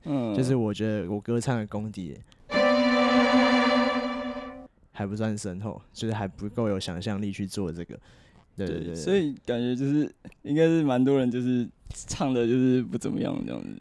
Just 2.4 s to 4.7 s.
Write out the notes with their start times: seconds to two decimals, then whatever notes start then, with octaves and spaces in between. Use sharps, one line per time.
2.51 B3 C4 D5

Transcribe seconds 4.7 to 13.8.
还不算深厚，就是还不够有想象力去做这个。对对对，对，所以感觉就是应该是蛮多人就是唱的就是不怎么样这样子。